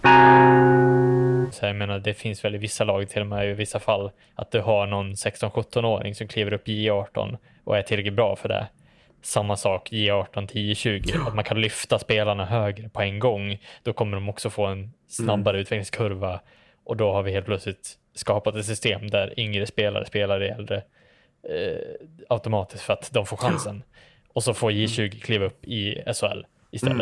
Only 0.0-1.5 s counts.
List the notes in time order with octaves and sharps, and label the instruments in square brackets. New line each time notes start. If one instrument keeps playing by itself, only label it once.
[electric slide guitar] C3 F#4 G#5 A#5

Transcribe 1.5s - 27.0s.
Så här, jag menar, det finns väl i vissa lag till och med i vissa fall att du har någon 16-17-åring som kliver upp i J18 och är tillräckligt bra för det. Samma sak J18 till J20, att man kan lyfta spelarna högre på en gång. Då kommer de också få en snabbare utvecklingskurva och då har vi helt plötsligt skapat ett system där yngre spelare spelar i äldre eh, automatiskt för att de får chansen. Och så får J20 kliva upp i SHL istället.